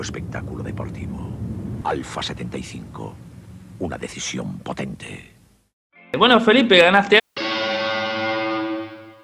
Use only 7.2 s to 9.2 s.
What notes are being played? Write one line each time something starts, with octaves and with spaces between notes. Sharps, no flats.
E4 C#5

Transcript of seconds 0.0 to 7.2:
espectáculo deportivo. Alfa 75, una decisión potente. Bueno, Felipe, ganaste